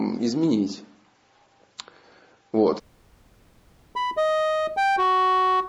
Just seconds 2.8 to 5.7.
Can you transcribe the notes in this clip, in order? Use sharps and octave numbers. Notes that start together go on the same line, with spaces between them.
B5
D#5
G5
F#4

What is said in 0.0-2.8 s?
изменить. Вот.